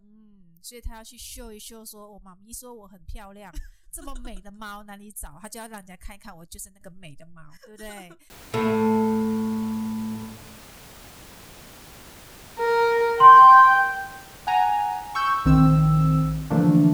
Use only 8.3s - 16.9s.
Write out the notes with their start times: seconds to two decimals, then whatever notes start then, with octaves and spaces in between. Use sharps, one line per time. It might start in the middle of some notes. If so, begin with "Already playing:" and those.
8.54 A2 A3
12.59 A#4
13.20 G5 C6
14.47 F#5 G#5 A#5
15.15 C#6 E6 G6
15.45 A#1 D#3 C4 E6
16.50 D3 E3 F3 A3 A#3 D4